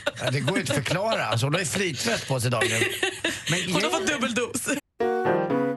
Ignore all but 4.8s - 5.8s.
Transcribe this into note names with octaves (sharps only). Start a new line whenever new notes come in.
A#3 F#4
D#3 F3 G3
C#3 B3 B4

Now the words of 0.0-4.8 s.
ja, det går ju inte att förklara. Alltså, hon har ju flytväst på sig dagligen. Men Hon har fått dubbeldos.